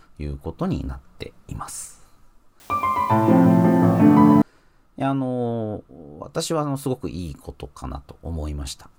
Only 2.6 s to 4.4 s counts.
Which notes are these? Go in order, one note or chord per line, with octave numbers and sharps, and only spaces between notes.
D6
C6
B5
A2 A5
F3 C4
A2
F3 C4
A1
G2 D3 A3
B5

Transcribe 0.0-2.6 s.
いうことになっています。